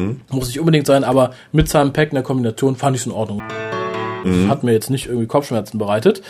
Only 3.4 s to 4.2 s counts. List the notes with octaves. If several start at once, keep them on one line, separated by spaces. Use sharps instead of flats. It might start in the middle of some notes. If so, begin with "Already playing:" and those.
Already playing: A2
A3
F#3
A2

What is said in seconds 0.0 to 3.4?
Muss nicht unbedingt sein, aber mit seinem Pack in der Kombination fand ich es in Ordnung.